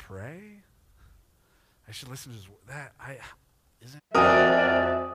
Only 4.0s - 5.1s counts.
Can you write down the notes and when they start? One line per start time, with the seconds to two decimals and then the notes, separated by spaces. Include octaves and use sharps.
4.15 F2 F#4 A#4 D5 E5 G#5 D#6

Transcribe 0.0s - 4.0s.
pray. I should listen to his, that. I, isn't